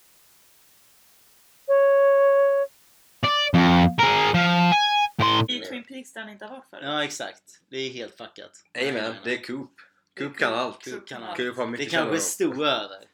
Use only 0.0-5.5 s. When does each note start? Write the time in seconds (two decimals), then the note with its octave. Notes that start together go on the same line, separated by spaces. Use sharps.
1.68 C#5
3.24 D5
3.54 F2
3.99 G#4 A#4
4.34 F3
4.72 G#5
5.20 A2 C6